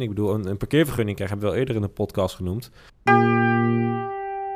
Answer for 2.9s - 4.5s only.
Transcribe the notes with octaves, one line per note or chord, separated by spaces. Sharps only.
A#2 G4